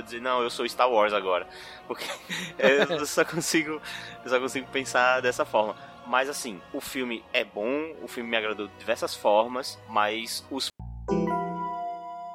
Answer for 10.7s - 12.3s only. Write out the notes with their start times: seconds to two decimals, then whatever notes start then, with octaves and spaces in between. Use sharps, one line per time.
10.80 A#1
11.08 F3 G#3 E4 G4 B4
11.27 F5 B5